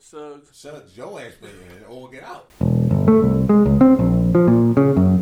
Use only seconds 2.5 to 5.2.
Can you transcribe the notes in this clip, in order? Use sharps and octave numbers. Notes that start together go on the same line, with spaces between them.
E1
G1
A3
C2
G#3
C#2
C4
A#1
F3
A#2
C#3
F#2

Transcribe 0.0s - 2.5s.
Suggs. Suggs, your ass playing in or get out.